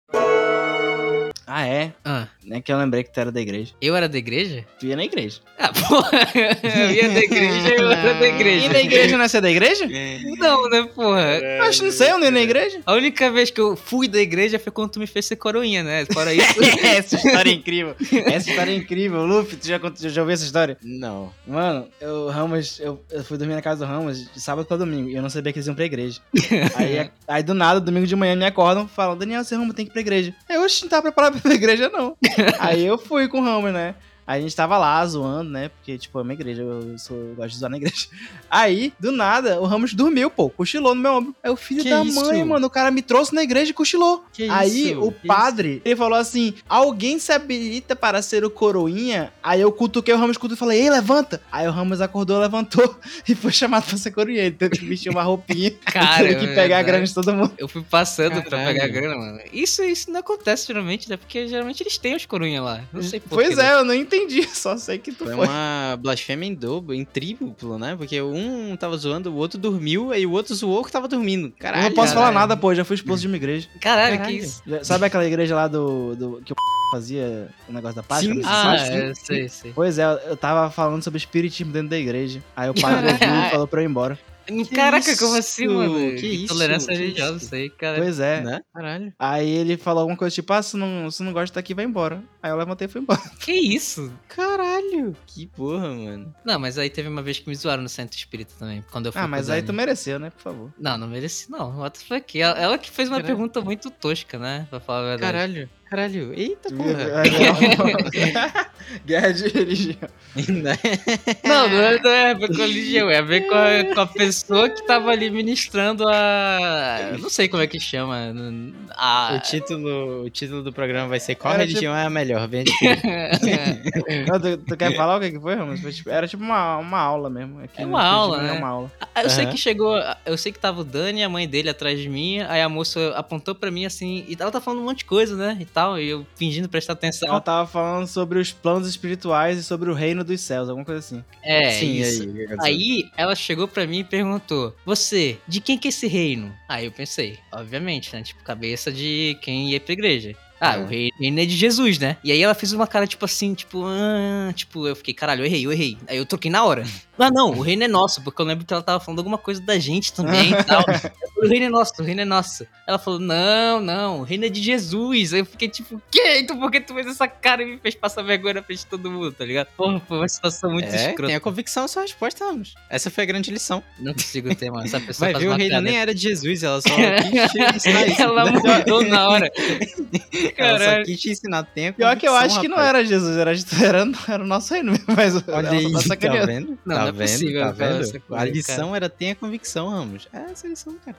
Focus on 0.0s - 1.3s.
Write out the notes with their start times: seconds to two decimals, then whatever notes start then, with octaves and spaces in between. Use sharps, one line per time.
0.14 D#3 A4 B4 C#5 E5 F#5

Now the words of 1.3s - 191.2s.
Ah, é? Ah, É que eu lembrei que tu era da igreja. eu era da igreja? Tu ia na igreja. Ah, porra! Eu ia da igreja, eu era da igreja. E na igreja não é ser da igreja? Não, né, porra? Acho, não sei, eu não ia na igreja. A única vez que eu fui da igreja foi quando tu me fez ser coroinha, né? Fora isso. essa história é incrível. Essa história é incrível. Luffy, tu já, já ouviu essa história? Não. Mano, eu, Ramos, eu, eu fui dormir na casa do Ramos de sábado pra domingo e eu não sabia que eles iam pra igreja. aí, aí do nada, domingo de manhã me acordam e falam: Daniel, você Ramos tem que ir pra igreja. Aí eu, oxe, não tava preparado pra igreja, não. aí eu fui com o Ramos, né? Aí a gente tava lá zoando, né? Porque, tipo, é uma igreja, eu, sou, eu gosto de zoar na igreja. Aí, do nada, o Ramos dormiu, pô, cochilou no meu ombro. Aí o filho Que da isso? mãe, mano, o cara me trouxe na igreja e cochilou. Que Aí isso? o Que padre, ele falou assim: alguém se habilita para ser o coroinha? Aí eu cutuquei o Ramos cutuquei e falei, ei, levanta! Aí o Ramos acordou, levantou e foi chamado pra ser coroinha. Ele teve que vestir uma roupinha Cara, e teve que é pegar a grana de todo mundo. Eu fui passando pra Caralho. pegar a grana, mano. Isso, isso não acontece geralmente, né? Porque geralmente eles têm os corunha lá. Não sei por Pois quê, né? é, eu não entendi, só sei que tu Foi foi. uma blasfêmia em dobro, em triplo, né? Porque um tava zoando, o outro dormiu, aí o outro zoou que tava dormindo. Eu Caralho. não posso caralho. falar nada, pô, já fui expulso de uma igreja. Caralho, Caralho. que isso. Já- Sabe aquela igreja lá do, do que o fazia o negócio da Páscoa? Sim, Ah, sabe? é, sei, sei. Pois é, eu tava falando sobre espiritismo dentro da igreja. Aí o padre ouviu e falou pra eu ir embora. Caraca, isso? como assim, mano? Que isso? Intolerância Que religiosa, isso? isso aí, cara. Pois é. Né? Caralho. Aí ele falou alguma coisa tipo, ah, se não, se não gosta de estar aqui, vai embora. Aí eu levantei e fui embora. Que isso? Caralho. Que porra, mano. Não, mas aí teve uma vez que me zoaram no centro espírita também, quando eu fui Ah, mas aí Dani. tu mereceu, né? Por favor. Não, não mereci não. What the fuck? Ela, ela que fez uma Caralho. pergunta muito tosca, né? Pra falar a verdade. Caralho. Caralho. Eita porra. Guerra de religião. Não, não é, não é a ver com a religião, é a ver com a, com a pessoa que tava ali ministrando a. Não sei como é que chama. A. o, título, o título do programa vai ser Qual Era religião é a melhor? Vem aqui. Não, tu, tu quer falar o que foi, Ramos? Tipo- Era tipo uma, uma aula mesmo. Aqui É uma aula, né? É uma aula. Ah, Eu sei Aham. que chegou. Eu sei que tava o Dani e a mãe dele atrás de mim. Aí a moça apontou pra mim assim. E ela tá falando um monte de coisa, né? E tal. E eu fingindo prestar atenção. Ela tava falando sobre os planos espirituais e sobre o reino dos céus, alguma coisa assim. É, Sim, isso. aí. Aí ela chegou pra mim e perguntou: Você, de quem que é esse reino? Aí eu pensei, obviamente, né? Tipo, cabeça de quem ia pra igreja. Ah, É. o rei- reino é de Jesus, né? E aí ela fez uma cara, tipo assim, tipo, ah, tipo, eu fiquei, caralho, eu errei, eu errei. Aí eu troquei na hora. Ah, não, o reino é nosso, porque eu lembro que ela tava falando alguma coisa da gente também e tal. Eu falei, o reino é nosso, o reino é nosso. Ela falou, não, não, o reino é de Jesus. Aí eu fiquei tipo, que? Então por que tu fez essa cara e me fez passar vergonha na frente de todo mundo, tá ligado? Porra, foi uma situação muito É, escrota. tem a convicção, sua resposta, vamos. Essa foi a grande lição. Não consigo ter, mano. Essa pessoa Vai faz ver, o reino piada. nem era de Jesus, ela só quis te ensinar isso. Ela mudou na hora. Ela só Caralho. quis te ensinar. Tem a Pior que eu acho que não rapaz. era Jesus, era, era, era o nosso reino mesmo. Mas Olha ela aí, só tá tá vendo? Não, tá não é vendo? possível tá vendo? coisa, a lição era tenha convicção, Ramos. É essa a lição, cara.